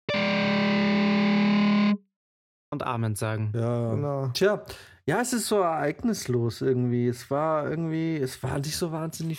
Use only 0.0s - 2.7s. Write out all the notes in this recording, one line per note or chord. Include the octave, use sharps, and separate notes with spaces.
G#3 D5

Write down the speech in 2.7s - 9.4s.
und Amen sagen. Ja. Genau. Tja, ja, es ist so ereignislos irgendwie. Es war irgendwie, es war nicht so wahnsinnig